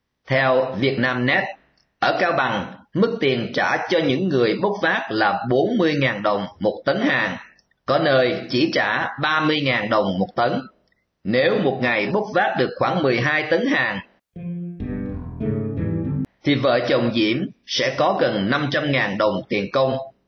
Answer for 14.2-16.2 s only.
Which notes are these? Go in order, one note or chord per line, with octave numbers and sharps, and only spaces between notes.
F3
F#1 G2 B2
E1
G#2 C#3 A3
E2 G#2 E3 G3
D3 G3 C4